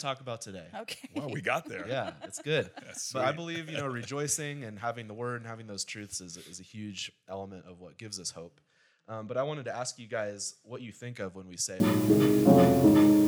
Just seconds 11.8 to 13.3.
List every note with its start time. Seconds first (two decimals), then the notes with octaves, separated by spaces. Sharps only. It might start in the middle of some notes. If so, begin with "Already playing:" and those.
Already playing: A#1 G#2 F#3
12.08 C2 C3 D#3 G#3
12.45 F2 C3 F#3 C#4 F4
12.83 G#2 D#3 G#3 D#4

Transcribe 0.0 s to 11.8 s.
to talk about today. Okay. well, we got there. Yeah, it's good. But I sweet. believe, you know, rejoicing and having the word and having those truths is, is a huge element of what gives us hope. Um, but I wanted to ask you guys what you think of when we say